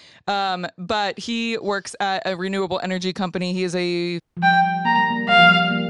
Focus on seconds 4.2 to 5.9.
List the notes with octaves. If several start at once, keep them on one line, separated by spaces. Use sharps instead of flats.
F3
G3 G5
A#3 A#5
G3
A#3
G3 F5
F3
G3
A#3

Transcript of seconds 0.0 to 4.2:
Um, but he works at a renewable energy company. He is a